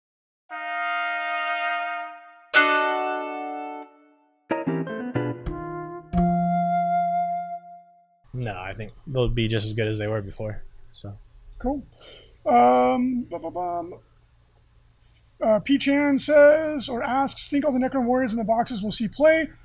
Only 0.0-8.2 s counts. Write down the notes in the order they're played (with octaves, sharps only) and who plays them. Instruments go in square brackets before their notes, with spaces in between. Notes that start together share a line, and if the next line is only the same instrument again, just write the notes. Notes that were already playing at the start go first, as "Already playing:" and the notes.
[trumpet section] D#4 D#5 F5
[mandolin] D4 F#4 A4 D#5
[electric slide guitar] E4 A#4 C#5 D#5 A#5
E3 C4 C#4 E4 G4 A#4
A3 C5
B3
B2 D4 F4 G#4 B4
[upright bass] D#3 [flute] F4
[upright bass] F3 F4 [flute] F5